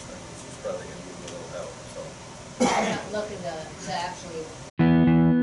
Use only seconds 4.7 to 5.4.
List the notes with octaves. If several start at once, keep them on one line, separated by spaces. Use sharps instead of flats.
E3 B3
E3